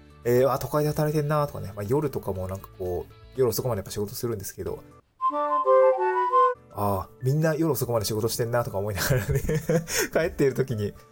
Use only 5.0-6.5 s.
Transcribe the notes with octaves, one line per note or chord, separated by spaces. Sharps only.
C6
D4 D6
C6
G4 C5 C6
A5
G5
F#4 A5
B5
B4 C6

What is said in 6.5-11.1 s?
ああ、みんな夜遅くまで仕事してんなとか思いながらね帰っている時に、